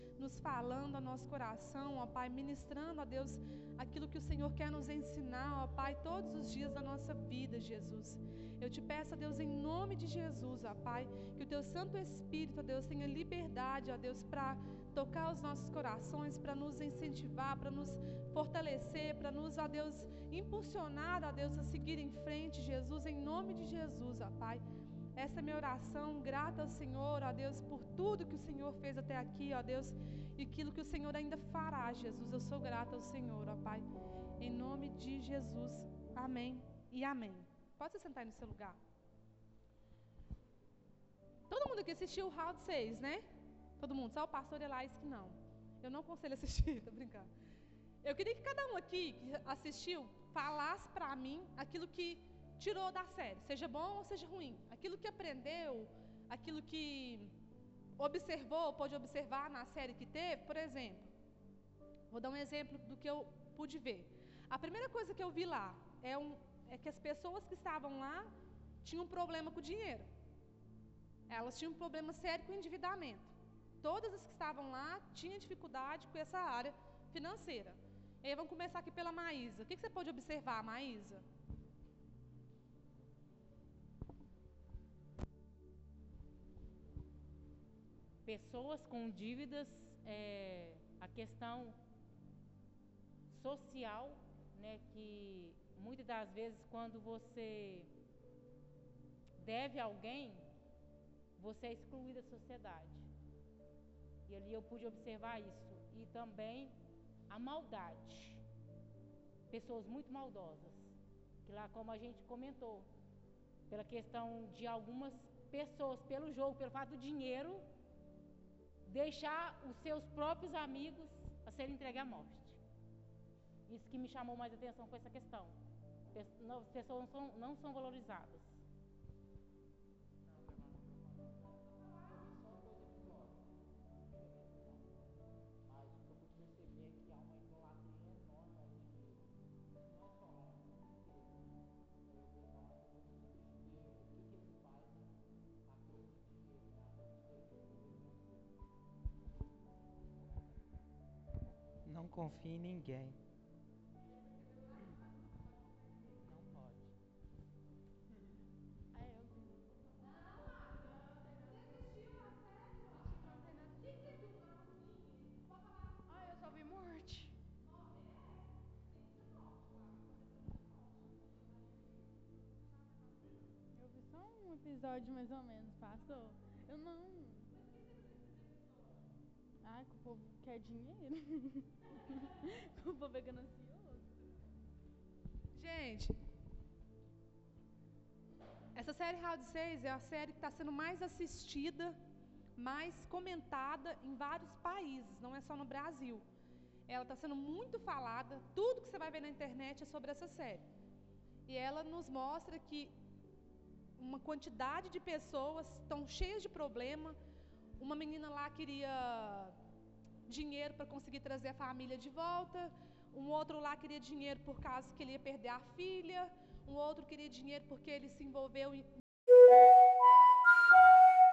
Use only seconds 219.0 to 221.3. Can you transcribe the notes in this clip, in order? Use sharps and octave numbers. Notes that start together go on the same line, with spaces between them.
B4
F#5
B5
F6
F#5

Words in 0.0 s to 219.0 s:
nos falando ao nosso coração, ó Pai, ministrando, ó Deus, aquilo que o Senhor quer nos ensinar, ó Pai, todos os dias da nossa vida, Jesus. Eu te peço, ó Deus, em nome de Jesus, ó Pai, que o teu Santo Espírito, ó Deus, tenha liberdade, ó Deus, para tocar os nossos corações, para nos incentivar, para nos fortalecer, para nos, ó Deus, impulsionar, ó Deus, a seguir em frente, Jesus, em nome de Jesus, ó Pai. Essa é minha oração, grata ao Senhor, ó Deus, por tudo que o Senhor fez até aqui, ó Deus, e aquilo que o Senhor ainda fará, Jesus. Eu sou grata ao Senhor, ó Pai. Em nome de Jesus. Amém e amém. Pode se sentar aí no seu lugar. Todo mundo que assistiu o round 6, né? Todo mundo, só o pastor Elias que não. Eu não aconselho assistir, tô brincando. Eu queria que cada um aqui que assistiu falasse para mim aquilo que tirou da série, seja bom ou seja ruim. Aquilo que aprendeu, aquilo que observou, pode observar na série que teve, por exemplo. Vou dar um exemplo do que eu pude ver. A primeira coisa que eu vi lá é, um, é que as pessoas que estavam lá tinham um problema com o dinheiro. Elas tinham um problema sério com o endividamento. Todas as que estavam lá tinham dificuldade com essa área financeira. E aí vamos começar aqui pela Maísa. O que, que você pode observar, Maísa? Pessoas com dívidas, é, a questão social, né, que muitas das vezes quando você deve alguém, você é excluído da sociedade. E ali eu pude observar isso. E também a maldade. Pessoas muito maldosas. Que lá, como a gente comentou, pela questão de algumas pessoas, pelo jogo, pelo fato do dinheiro, deixar os seus próprios amigos a serem entregues à morte. Isso que me chamou mais atenção com essa questão. As pessoas não são, não são valorizadas. Confie em ninguém. Não pode. Ah, eu só vi morte. Eu vi só um episódio mais ou menos, passou. Eu não. Ah, que o povo quer dinheiro. é. Gente, essa série Round 6 é a série que está sendo mais assistida, mais comentada em vários países, não é só no Brasil. Ela está sendo muito falada, tudo que você vai ver na internet é sobre essa série. E ela nos mostra que uma quantidade de pessoas estão cheias de problema. Uma menina lá queria dinheiro para conseguir trazer a família de volta, um outro lá queria dinheiro por causa que ele ia perder a filha, um outro queria dinheiro porque ele se envolveu em